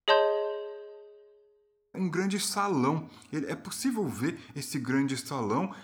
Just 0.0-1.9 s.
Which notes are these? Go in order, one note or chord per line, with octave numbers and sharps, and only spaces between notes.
G#4 C#5 D#5 A5 C6 G6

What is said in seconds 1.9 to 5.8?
um grande salão. É possível ver esse grande salão